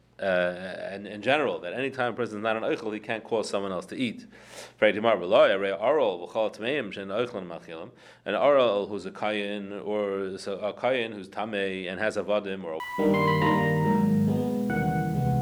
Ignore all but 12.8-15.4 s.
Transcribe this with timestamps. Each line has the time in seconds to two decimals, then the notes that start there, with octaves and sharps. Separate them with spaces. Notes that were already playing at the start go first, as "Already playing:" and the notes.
Already playing: B5
12.98 G2 D#3 G3 A#3
13.14 C6
13.28 B5
13.41 G2 D#3 G3 A#3 A#5
13.84 G#2 D#3 F#3 A#3
14.27 B2 G#3 B3
14.69 D#2 C#3 E3 G3 A#3 F#5
15.12 C2 C3 E3 G#3 B3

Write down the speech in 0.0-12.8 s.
uh, and in general, that any time a person is not an oichel, he can't cause someone else to eat. An aral who's a kayin, or a kayin who's tamei and has a vadim, or a